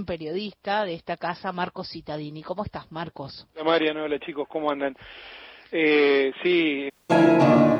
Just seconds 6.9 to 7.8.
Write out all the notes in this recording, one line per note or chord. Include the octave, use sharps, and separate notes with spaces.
D2 F3 E4 A#4 G#5
D#2 A#2 D3 D#3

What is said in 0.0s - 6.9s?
periodista de esta casa, Marcos Citadini. ¿Cómo estás, Marcos? Hola Mariano, hola chicos, ¿cómo andan? Eh, sí,